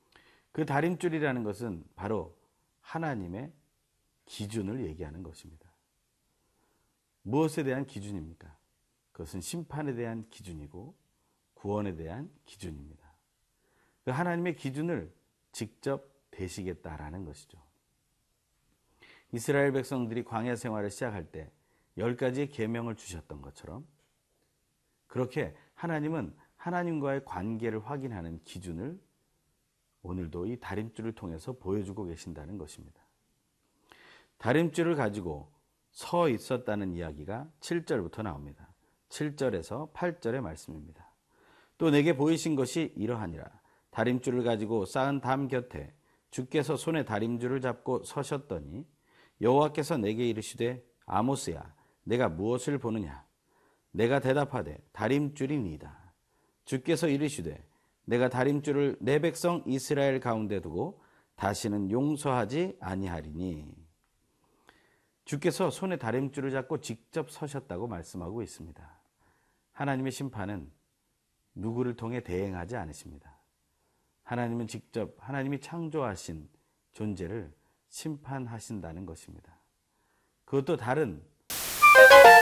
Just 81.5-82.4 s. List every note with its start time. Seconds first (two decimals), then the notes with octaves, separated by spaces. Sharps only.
81.82 D6
81.95 C5 D#5 G5
82.10 B4 C#5 G#5 C6
82.24 A#4 F5 A5